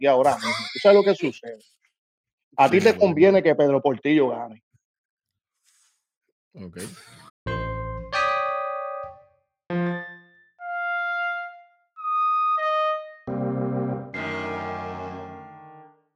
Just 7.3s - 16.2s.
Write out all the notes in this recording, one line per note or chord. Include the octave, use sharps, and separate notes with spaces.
A1 C5 C6
C#5 D5 G5 D#6 B6
F3
A6
F5
D#6
D#5
C3 G3 A#3 C4
F#2 D3 D#3 A3 A#4 C7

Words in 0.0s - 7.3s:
ti ahora mismo. Tú sabes lo que sucede. A ti Sí, te bueno. conviene que Pedro Portillo gane. ok.